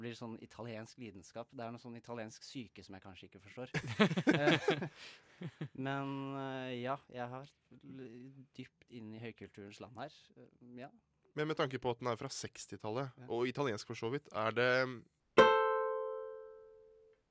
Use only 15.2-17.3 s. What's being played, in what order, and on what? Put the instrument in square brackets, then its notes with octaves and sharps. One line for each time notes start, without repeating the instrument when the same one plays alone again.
[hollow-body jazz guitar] A4 C5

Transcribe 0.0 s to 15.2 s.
blir det sånn italiensk lidenskap. Det er noe sånn italiensk syke som jeg kanskje ikke forstår. Eh, Men eh, ja, jeg har dypt inn i høykulturens land her. Eh, Ja. Men med tanke på at den er fra 60-tallet, Ja. og italiensk for så vidt, er det